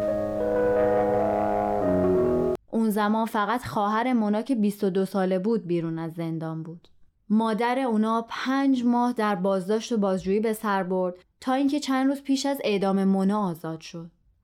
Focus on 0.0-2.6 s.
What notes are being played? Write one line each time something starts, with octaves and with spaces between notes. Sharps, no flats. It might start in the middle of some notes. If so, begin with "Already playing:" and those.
Already playing: G#2 D#5
C#5
B4
B4
D#5
F#5
E5
F#2 D#5
F#4
E2
G#4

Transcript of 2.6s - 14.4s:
اون زمان فقط خواهر مونا که 22 ساله بود بیرون از زندان بود. مادر اونا پنج ماه در بازداشت و بازجویی به سر برد تا اینکه چند روز پیش از اعدام مونا آزاد شد.